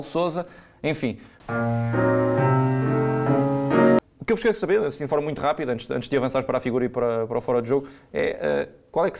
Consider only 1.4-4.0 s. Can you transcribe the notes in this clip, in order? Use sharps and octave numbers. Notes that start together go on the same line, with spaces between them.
A#2
F#3 C4 D#4
C3
D#3 A3
C#3
F#3 A#3 D#4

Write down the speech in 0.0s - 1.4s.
Souza, enfim.